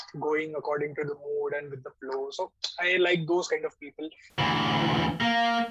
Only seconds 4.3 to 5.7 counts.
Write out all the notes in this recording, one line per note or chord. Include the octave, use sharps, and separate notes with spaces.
D2 E3
A#3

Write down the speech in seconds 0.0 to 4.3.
going according to the mood and with the flow so i like those kind of people